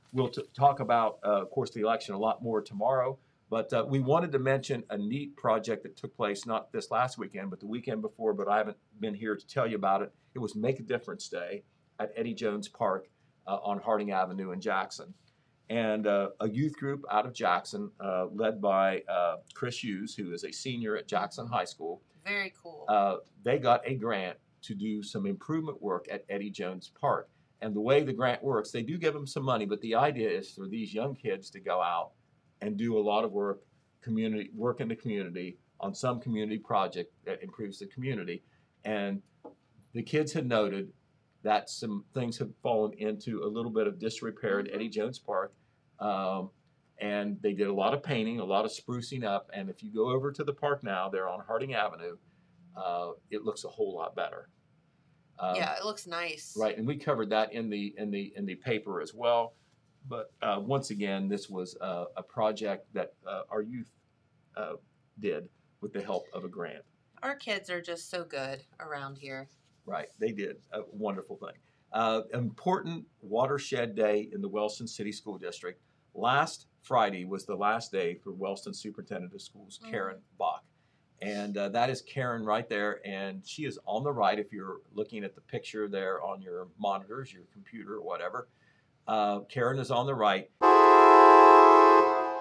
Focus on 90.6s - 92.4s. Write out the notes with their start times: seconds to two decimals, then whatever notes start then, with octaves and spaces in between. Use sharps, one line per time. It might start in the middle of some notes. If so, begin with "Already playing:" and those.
90.62 E4 F#4 G#4 A4 C5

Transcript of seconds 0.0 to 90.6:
we'll t- talk about, uh, of course, the election a lot more tomorrow. But uh, we wanted to mention a neat project that took place not this last weekend, but the weekend before. But I haven't been here to tell you about it. It was Make a Difference Day at Eddie Jones Park uh, on Harding Avenue in Jackson, and uh, a youth group out of Jackson, uh, led by uh, Chris Hughes, who is a senior at Jackson High School, Very cool. uh, they got a grant to do some improvement work at Eddie Jones Park. And the way the grant works, they do give them some money, but the idea is for these young kids to go out and do a lot of work, community work in the community on some community project that improves the community. And the kids had noted that some things have fallen into a little bit of disrepair at Eddie Jones Park. Um, and they did a lot of painting, a lot of sprucing up. And if you go over to the park now, they're on Harding Avenue, uh, it looks a whole lot better. Um, yeah, it looks nice. Right, and we covered that in the in the in the paper as well. But uh, once again, this was a, a project that uh, our youth uh, did with the help of a grant. Our kids are just so good around here. Right, they did a wonderful thing. Uh, important watershed day in the Wellston City School District. Last Friday was the last day for Wellston Superintendent of Schools Mhm. Karen Bach, and uh, that is Karen right there, and she is on the right. If you're looking at the picture there on your monitors, your computer, or whatever, uh, Karen is on the right.